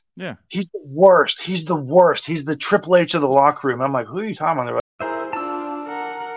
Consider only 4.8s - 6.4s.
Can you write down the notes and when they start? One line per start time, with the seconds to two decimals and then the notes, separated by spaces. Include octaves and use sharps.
5.01 E4 G#4 A#4 C5 E5
5.33 D4 F4 A5 E6
5.85 A#4 F#5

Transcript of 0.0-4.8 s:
yeah, he's the worst. He's the worst. He's the Triple H of the locker room. I'm like, who are you talking about? They're